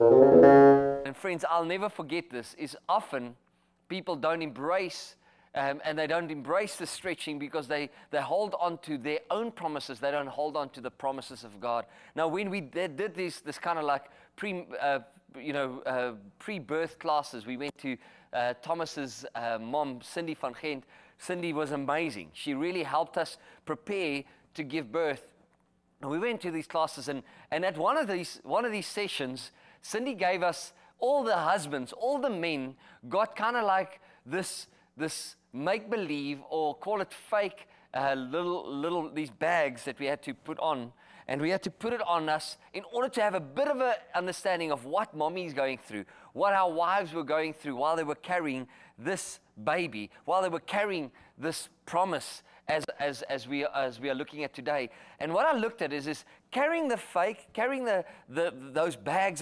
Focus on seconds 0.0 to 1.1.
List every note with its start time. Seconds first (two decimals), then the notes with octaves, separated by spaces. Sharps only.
0.01 A#2
0.11 C3
0.21 C#3
0.32 E2
0.42 C#3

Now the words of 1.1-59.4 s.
And friends, I'll never forget this, is often people don't embrace um, and they don't embrace the stretching because they, they hold on to their own promises. They don't hold on to the promises of God. Now, when we did, did this, this kind of like pre, uh, you know, uh, pre-birth classes, we went to uh, Thomas's uh, mom, Cindy van Gent. Cindy was amazing. She really helped us prepare to give birth. And we went to these classes, and, and at one of these, one of these sessions, Cindy gave us all the husbands, all the men got kind of like this, this make believe or call it fake uh, little little these bags that we had to put on. And we had to put it on us in order to have a bit of an understanding of what mommy's going through what our wives were going through while they were carrying this baby while they were carrying this promise as, as, as, we, as we are looking at today. And what i looked at is, is carrying the fake carrying the, the, those bags